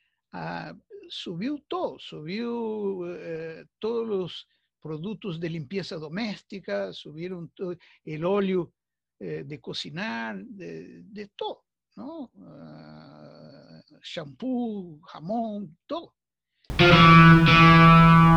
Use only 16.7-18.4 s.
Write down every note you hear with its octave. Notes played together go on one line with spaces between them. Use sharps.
F3
E3
E3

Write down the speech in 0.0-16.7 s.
ah, subió todo, subió eh, todos los productos de limpieza doméstica, subieron todo, el óleo eh, de cocinar, de, todo, ¿no? Ah, shampoo, jamón, todo.